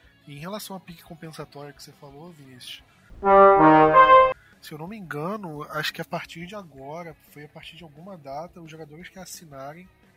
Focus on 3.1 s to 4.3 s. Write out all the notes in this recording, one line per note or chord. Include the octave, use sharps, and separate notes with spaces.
G3
D#3
C5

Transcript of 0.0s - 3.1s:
Em relação à pique compensatória que você falou, Vinícius,